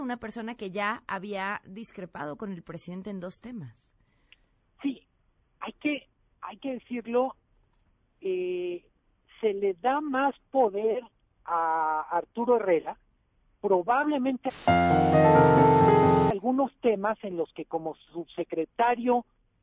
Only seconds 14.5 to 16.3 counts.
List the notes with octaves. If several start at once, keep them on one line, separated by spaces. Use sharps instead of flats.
F2 F5
D#3 F#5
D#3 D#5
A4
C3 A#4
C3 A4
F2
G#4
F2